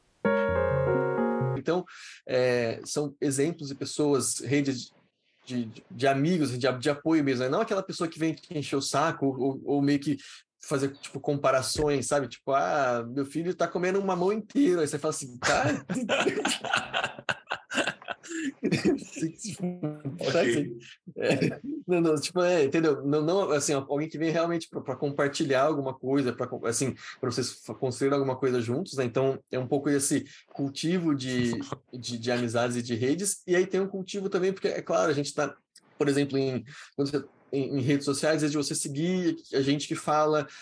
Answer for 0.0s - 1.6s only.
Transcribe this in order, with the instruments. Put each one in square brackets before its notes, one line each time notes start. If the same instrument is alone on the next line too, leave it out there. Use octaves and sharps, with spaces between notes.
[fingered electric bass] G#3 [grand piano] A#4 C#5
[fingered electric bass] F2
[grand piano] G#4 C5
[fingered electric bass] C#3
[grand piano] C5
F#4 A#4
[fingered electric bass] C4
[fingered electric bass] A#3 [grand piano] G#4 C5
[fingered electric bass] C3